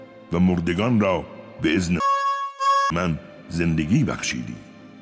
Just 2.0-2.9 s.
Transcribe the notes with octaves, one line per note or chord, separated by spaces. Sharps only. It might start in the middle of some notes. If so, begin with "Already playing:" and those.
Already playing: C#5
C#5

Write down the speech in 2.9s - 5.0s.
من زندگی بخشیدی.